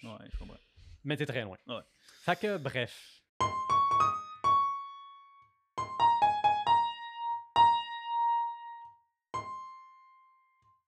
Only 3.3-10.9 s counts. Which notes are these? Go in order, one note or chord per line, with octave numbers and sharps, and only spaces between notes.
C6
C#6
C#6
D#6
C#6
C6
A#5
G#5
G#5
A#5
A#5
C6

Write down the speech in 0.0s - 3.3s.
Ouais, je comprends. Mais t'es très loin. Ouais. Fait que, bref.